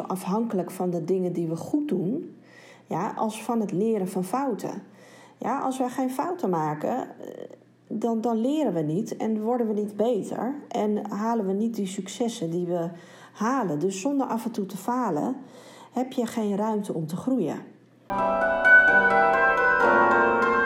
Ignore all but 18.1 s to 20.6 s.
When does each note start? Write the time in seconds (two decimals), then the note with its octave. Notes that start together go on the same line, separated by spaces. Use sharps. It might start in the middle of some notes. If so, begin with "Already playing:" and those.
Already playing: B2 G3 B3 C#4 G5
18.18 E5
18.41 F#5
18.65 F#5
18.88 D#3 G3 B3 G5
19.10 E5
19.33 C5
19.57 B4
19.80 A#2 F#3 A3 C4 A#4
20.11 C5
20.42 C5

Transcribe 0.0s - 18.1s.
afhankelijk van de dingen die we goed doen, ja, als van het leren van fouten. Ja, als wij geen fouten maken, dan, dan leren we niet en worden we niet beter en halen we niet die successen die we halen. Dus zonder af en toe te falen heb je geen ruimte om te groeien.